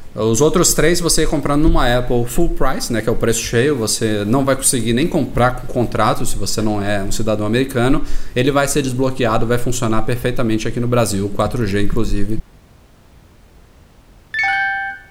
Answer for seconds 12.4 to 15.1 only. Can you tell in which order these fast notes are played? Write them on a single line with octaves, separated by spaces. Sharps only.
A6 C#7 G5 F#6 G6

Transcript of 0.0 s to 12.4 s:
Os outros três você ir comprando numa Apple full price, né, que é o preço cheio, você não vai conseguir nem comprar com contrato se você não é um cidadão americano. Ele vai ser desbloqueado, vai funcionar perfeitamente aqui no Brasil, 4G inclusive.